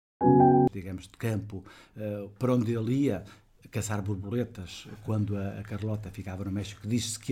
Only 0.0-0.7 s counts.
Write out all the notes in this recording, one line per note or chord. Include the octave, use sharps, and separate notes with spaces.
C#3 F#3 B3 G#5
G5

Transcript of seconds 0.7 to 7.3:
digamos, de campo, uh, para onde ele ia caçar borboletas quando a, a Carlota ficava no México, disse-se que